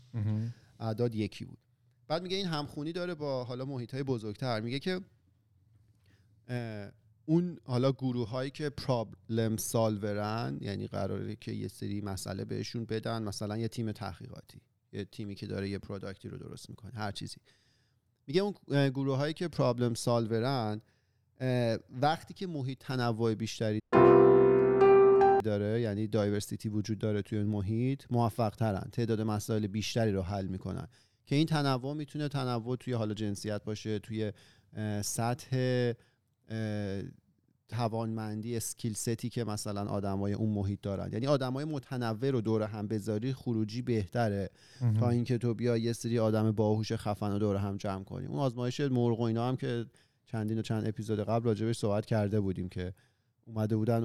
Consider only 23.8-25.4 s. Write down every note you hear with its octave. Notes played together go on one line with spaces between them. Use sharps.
C2 C3 G3 B3 F4
G4
G5